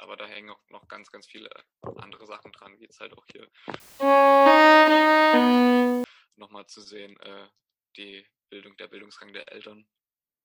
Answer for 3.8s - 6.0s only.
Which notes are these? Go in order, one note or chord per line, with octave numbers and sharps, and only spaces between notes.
C#4
D#4
D#4
B3